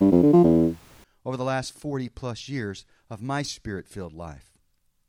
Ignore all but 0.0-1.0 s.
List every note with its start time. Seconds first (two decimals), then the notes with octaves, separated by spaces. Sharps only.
0.01 G2
0.12 F2
0.22 D3
0.33 F3
0.44 E2